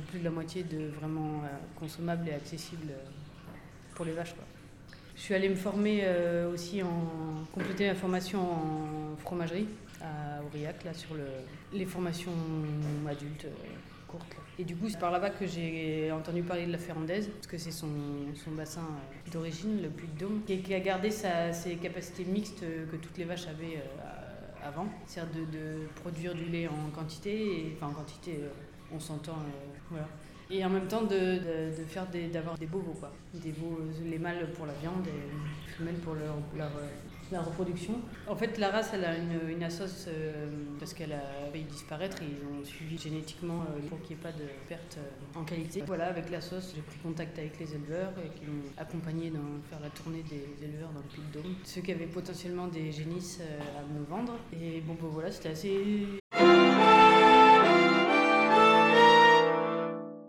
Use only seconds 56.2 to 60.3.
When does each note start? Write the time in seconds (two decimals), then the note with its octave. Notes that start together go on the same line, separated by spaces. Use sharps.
56.35 E3 G3 C4 F4 F5
56.78 A4 A5
57.63 F4 F5
58.06 E3 A3 D4 G4 G5
58.49 A4 A5
58.92 A#4 A#5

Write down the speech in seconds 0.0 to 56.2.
plus de la moitié de vraiment euh, consommable et accessible euh, pour les vaches. Quoi. Je suis allée me former euh, aussi en. compléter ma formation en fromagerie à Aurillac, là, sur le, les formations adultes. courtes. Et du coup, c'est par là-bas que j'ai entendu parler de la Ferrandaise, parce que c'est son, son bassin d'origine, le Puy de Dôme, qui, a gardé sa- ses capacités mixtes que toutes les vaches avaient avant. C'est-à-dire de, de produire du lait en quantité, et, enfin en quantité, on s'entend, euh, voilà. Et en même temps de, de, des, d'avoir des beaux veaux, quoi. Des veaux, euh, les mâles pour la viande et les femelles pour leur, leur, euh, la reproduction. En fait, la race, elle a une, une assoce euh, parce qu'elle a failli disparaître et ils ont suivi génétiquement euh, pour qu'il n'y ait pas de perte euh, en qualité. Voilà, avec la sauce, j'ai pris contact avec les éleveurs et qui m'ont accompagné dans faire la tournée des éleveurs dans le Puy de Dôme. Ceux qui avaient potentiellement des génisses à me vendre. Et bon, ben voilà, c'était assez